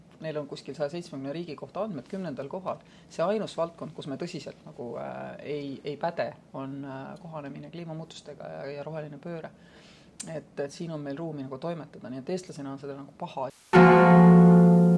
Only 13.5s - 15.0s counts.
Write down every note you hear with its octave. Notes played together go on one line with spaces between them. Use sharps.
F3 G#3 A#3 F4 F#4 A4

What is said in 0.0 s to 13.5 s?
neil on kuskil saja seitsmekümne riigi kohta andmed kümnendal kohal. see ainus valdkond, kus me tõsiselt nagu äh, ei, ei päde, on äh, kohanemine kliimamuutustega ja, ja roheline pööre. Et, et siin on meil ruumi nagu toimetada, nii et eestlasena on seda nagu paha